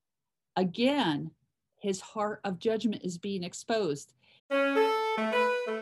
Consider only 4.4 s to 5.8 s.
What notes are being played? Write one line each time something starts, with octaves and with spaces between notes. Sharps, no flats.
C#4
A4
A3
B4
A3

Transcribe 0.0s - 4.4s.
Again, his heart of judgment is being exposed